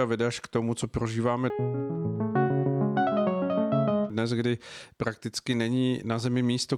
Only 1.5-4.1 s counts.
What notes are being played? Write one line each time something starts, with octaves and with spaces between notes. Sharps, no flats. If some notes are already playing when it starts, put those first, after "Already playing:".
Already playing: G#4
B2
C#4
E3
A2
A3
C#3 F#4
C#3
C#3
G#3
C#4 F#5
G#3 E5
D#5
F#3 C#5
C#4
D#5
A3
C#3 E5
G#3 D#5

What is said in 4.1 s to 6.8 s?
dnes, kdy prakticky není na zemi místo,